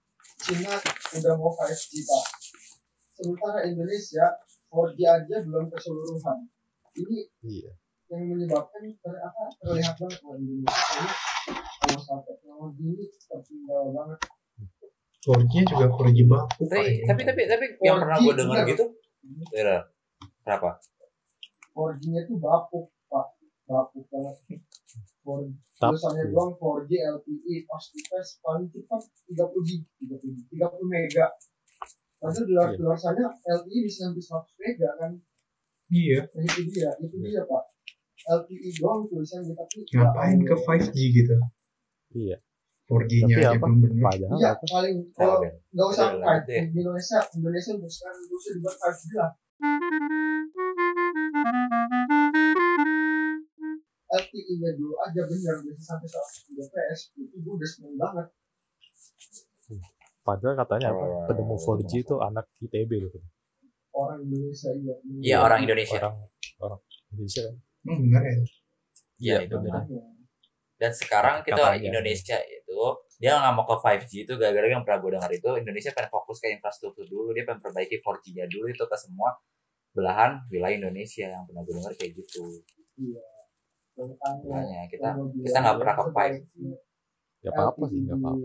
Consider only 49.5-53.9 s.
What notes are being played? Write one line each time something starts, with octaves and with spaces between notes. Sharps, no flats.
D4
F4
D#4
D4
D#4
F#4
F4
F4
D#4
D4
A#3
B3
A#3
B3
D4
D#4
F#4
F4
D4
D#4
D#4